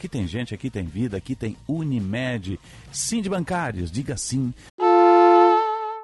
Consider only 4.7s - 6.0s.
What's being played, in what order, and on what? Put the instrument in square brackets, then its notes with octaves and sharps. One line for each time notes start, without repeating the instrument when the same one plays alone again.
[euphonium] F4 [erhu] A4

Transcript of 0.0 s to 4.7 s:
Aqui tem gente, aqui tem vida, aqui tem Unimed. Sim de bancários, diga sim